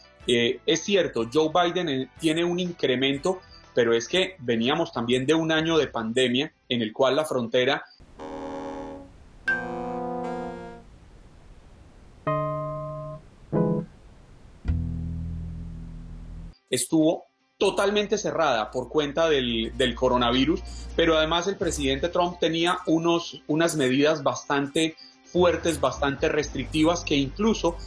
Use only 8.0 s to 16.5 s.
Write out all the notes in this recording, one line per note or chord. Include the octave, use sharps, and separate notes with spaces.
D#2 C#4
A#2 F3 B3 G6
A#3
D3 D#5 C6
D3 E3 F3 G#3 B4
E1 E2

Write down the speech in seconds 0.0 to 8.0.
Eh, es cierto, Joe Biden eh, tiene un incremento, pero es que veníamos también de un año de pandemia en el cual la frontera